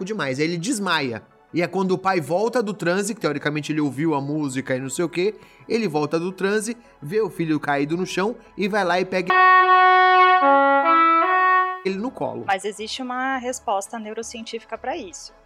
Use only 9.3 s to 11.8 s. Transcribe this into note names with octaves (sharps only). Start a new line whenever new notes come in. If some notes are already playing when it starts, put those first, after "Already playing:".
Already playing: F#4
F#4
C#4
E4
F#4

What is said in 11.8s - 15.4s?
ele no colo. Mas existe uma resposta neurocientífica pra isso.